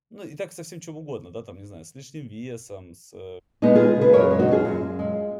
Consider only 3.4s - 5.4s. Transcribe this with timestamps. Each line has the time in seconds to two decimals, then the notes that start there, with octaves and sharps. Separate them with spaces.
3.62 G#3 B3 D#4
3.75 G#3 F4 G#4
3.97 C#3 G#4 B4
4.13 F#2 A#4 C#5
4.31 G#3
4.39 D#4 F#4
4.48 F#2 F4 G#4
4.65 F#2
4.82 F#2
4.99 G#3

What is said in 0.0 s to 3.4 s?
Ну, и так совсем чем угодно, да, там, не знаю, с лишним весом, с э,